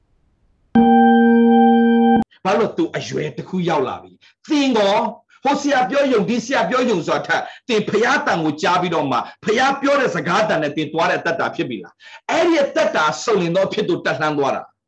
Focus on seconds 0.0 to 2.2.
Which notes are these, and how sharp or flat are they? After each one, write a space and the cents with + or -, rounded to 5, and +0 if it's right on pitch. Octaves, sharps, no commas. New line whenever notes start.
A#3 +0 G5 +0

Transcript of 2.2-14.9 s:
ဘာလို့သူအရွယ်တစ်ခုရောက်လာပြီသင်ကောဟိုဆရာပြောယုံဒီဆရာပြောယုံဆိုတာထက်သင်ဖျားတန်ကိုကြားပြီးတော့မှဖျားပြောတဲ့စကားတန်နဲ့သင်သွားတဲ့တတ်တာဖြစ်ပြီလားအဲ့ဒီတတ်တာစုံလင်သောဖြစ်သူတက်လှမ်းသွားတာ